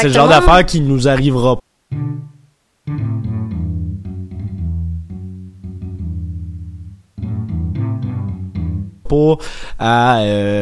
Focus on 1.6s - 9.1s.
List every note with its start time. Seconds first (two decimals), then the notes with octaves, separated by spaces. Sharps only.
1.91 B2 D3
2.87 D3
2.98 A2 C3
3.24 F#2 A2
3.51 E2 G2
4.05 F#2
4.31 F#2
4.39 G2
4.47 F#2
4.58 E2
5.10 F#2
5.64 F#2
5.82 F#2
5.99 E2 G2
7.18 G2
7.22 F#2 A2
7.48 E2 G2
7.75 A2 C3
8.02 G2 B2
8.28 F#2
8.55 E2 G2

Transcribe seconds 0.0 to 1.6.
le genre d'affaire qui nous arrivera